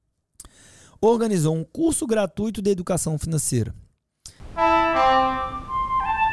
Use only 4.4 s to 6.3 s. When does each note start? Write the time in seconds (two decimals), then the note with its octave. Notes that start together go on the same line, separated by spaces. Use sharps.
4.57 E4 A5
4.94 C4 D6
5.11 D6
5.68 C6
5.88 C6
6.00 G5
6.05 A5
6.16 A5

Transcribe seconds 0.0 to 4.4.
organizou um curso gratuito de educação financeira.